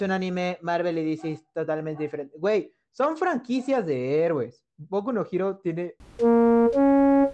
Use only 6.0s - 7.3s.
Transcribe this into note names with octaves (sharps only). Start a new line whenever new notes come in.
A#3
C#4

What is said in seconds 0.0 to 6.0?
un anime, Marvel y DC es totalmente diferente. Güey, son franquicias de héroes. Boku no Hero tiene